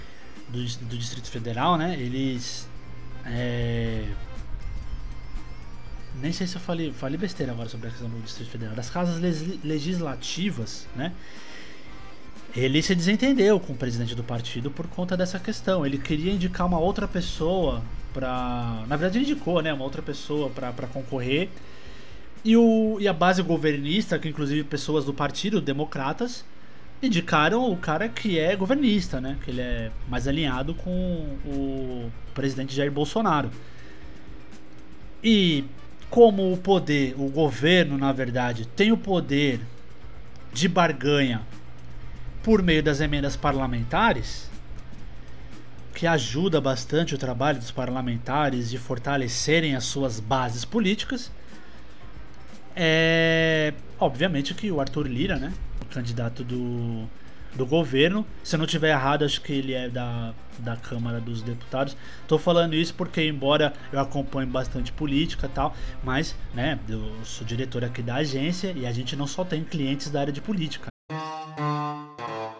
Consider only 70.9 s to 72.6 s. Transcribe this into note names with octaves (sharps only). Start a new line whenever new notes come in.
D#3
D3
A#2
A2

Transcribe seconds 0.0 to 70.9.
do, do Distrito Federal, né, eles é, nem sei se eu falei, falei besteira agora sobre a questão do Distrito Federal, das casas legislativas, né? Ele se desentendeu com o presidente do partido por conta dessa questão. Ele queria indicar uma outra pessoa para, na verdade, ele indicou, né, uma outra pessoa para concorrer. E, o, e a base governista, que inclusive pessoas do partido, democratas, indicaram o cara que é governista, né? Que ele é mais alinhado com o presidente Jair Bolsonaro. E como o poder, o governo, na verdade, tem o poder de barganha por meio das emendas parlamentares, que ajuda bastante o trabalho dos parlamentares de fortalecerem as suas bases políticas, é obviamente que o Arthur Lira, né, o candidato do do governo. Se eu não tiver errado, acho que ele é da, da Câmara dos Deputados. Estou falando isso porque, embora eu acompanhe bastante política e tal, mas, né, eu sou diretor aqui da agência e a gente não só tem clientes da área de política,